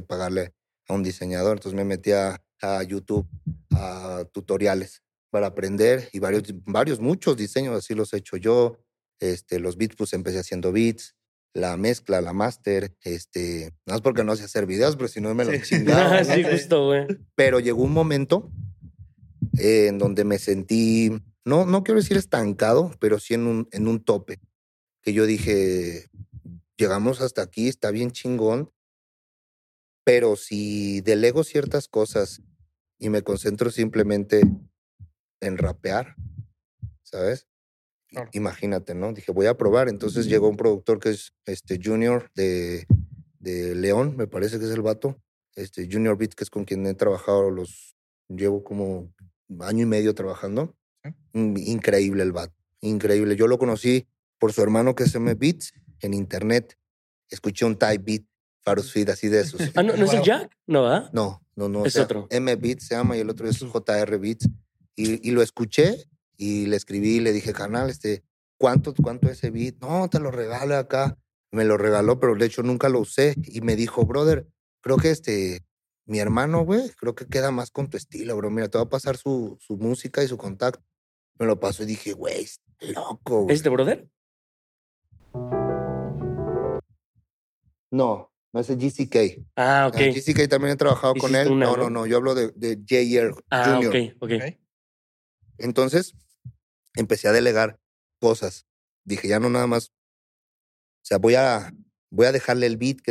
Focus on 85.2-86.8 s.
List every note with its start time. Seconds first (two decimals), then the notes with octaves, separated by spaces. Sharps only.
85.34 B2
85.51 C2 E4 G4
85.69 B2 G4 B4
85.86 C2
86.04 D2
86.21 E1 F#4
86.38 E1 E4 G4
86.47 F#4 A4
86.55 D3 G4 B4
86.63 A4 C5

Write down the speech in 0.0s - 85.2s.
pagarle a un diseñador. Entonces me metía a YouTube, a tutoriales para aprender y varios, varios, muchos diseños así los he hecho yo. Este, los beats, pues empecé haciendo beats, la mezcla, la master, este, no es porque no sé hacer videos, pero si no me lo Sí. chingaba. sí, justo, güey. Pero llegó un momento eh, en donde me sentí, no, no quiero decir estancado, pero sí en un, en un tope. Que yo dije, llegamos hasta aquí, está bien chingón, pero si delego ciertas cosas y me concentro simplemente en rapear, ¿sabes? Claro. Imagínate, ¿no? Dije, voy a probar. Entonces llegó un productor que es este Junior de, de León, me parece que es el vato. Este Junior Beats, que es con quien he trabajado los. Llevo como año y medio trabajando. Sí. Mm, Increíble el vato. Increíble. Yo lo conocí por su hermano que es M Beats en internet. Escuché un type beat, Farus Feed, así de esos. Ah, ¿no, ¿no es el. Jack? No, ¿verdad? No, no, no. o Es sea, otro. M Beats se llama y el otro es JR Beats. Y, y lo escuché y le escribí y le dije, canal, este, ¿cuánto, ¿cuánto ese beat? No, te lo regalo acá. Me lo regaló, pero de hecho nunca lo usé. Y me dijo, brother, creo que este, mi hermano, güey, creo que queda más con tu estilo, bro. Mira, te va a pasar su, su música y su contacto. Me lo pasó y dije, güey, loco, güey. ¿Es de brother?